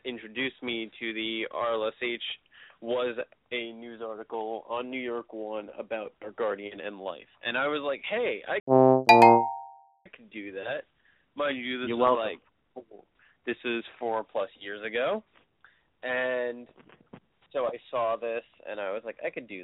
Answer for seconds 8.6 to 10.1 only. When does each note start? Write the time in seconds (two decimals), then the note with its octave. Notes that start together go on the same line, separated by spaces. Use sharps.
8.69 C3
9.09 A#2 F5 A5
9.22 G5 A#5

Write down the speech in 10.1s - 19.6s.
could do that." Mind you, this You're was like this is four plus years ago, and so I saw this and I was like, I could do